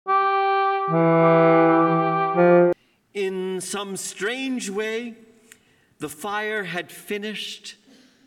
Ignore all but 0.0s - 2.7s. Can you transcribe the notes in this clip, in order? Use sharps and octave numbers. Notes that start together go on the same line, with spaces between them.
G4
E3
G4
F3